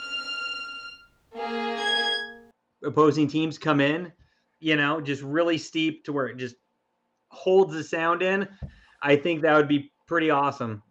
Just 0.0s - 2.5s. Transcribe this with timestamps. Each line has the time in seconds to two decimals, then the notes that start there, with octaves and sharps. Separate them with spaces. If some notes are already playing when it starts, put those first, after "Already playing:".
Already playing: F6
1.37 A#3 G#4
1.79 G#6